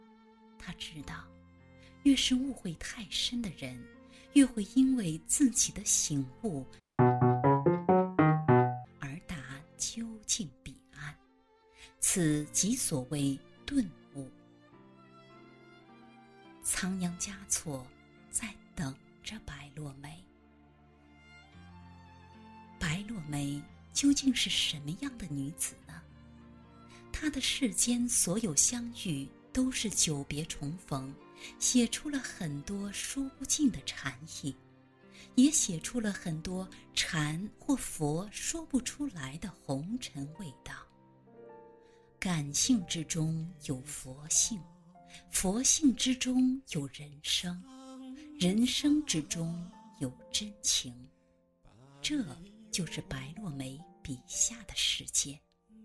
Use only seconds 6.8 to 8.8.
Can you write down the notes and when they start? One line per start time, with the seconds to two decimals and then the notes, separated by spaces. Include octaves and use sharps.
6.99 B2
7.21 B2
7.44 C#3
7.66 F3
7.89 F#3
8.19 D#3
8.48 B2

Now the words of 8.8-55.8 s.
而达究竟彼岸。此即所谓顿悟。仓央嘉措在等着白落梅。梅究竟是什么样的女子呢？她的世间所有相遇都是久别重逢，写出了很多说不尽的禅意，也写出了很多禅或佛说不出来的红尘味道。感性之中有佛性，佛性之中有人生，人生之中有真情。这。就是白落梅笔下的世界，